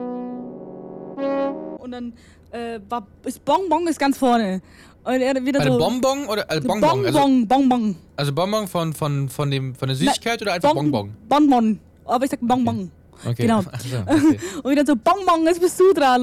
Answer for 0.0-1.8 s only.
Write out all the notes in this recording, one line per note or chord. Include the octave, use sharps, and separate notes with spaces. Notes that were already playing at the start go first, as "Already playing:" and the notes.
Already playing: D#3 F#3 B3
D#2 C#3 F#3
D#2 D#3 F#3 C#4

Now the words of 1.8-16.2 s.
Und dann äh, war, ist Bonbon ist ganz vorne. Und er wieder Also so. Bonbon oder also Bonbon? Also, Bonbon, Bonbon. also Bonbon von, von, von, dem, von der Süßigkeit oder einfach Bonbon? Bonbon. Aber ich sag Bonbon. Okay. Genau. Ach so, okay. Und wieder so, Bonbon, jetzt bist du dran.